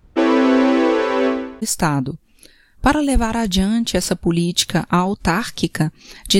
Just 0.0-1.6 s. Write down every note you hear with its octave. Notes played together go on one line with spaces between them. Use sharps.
C4 E4 G4 A4 B4 C#5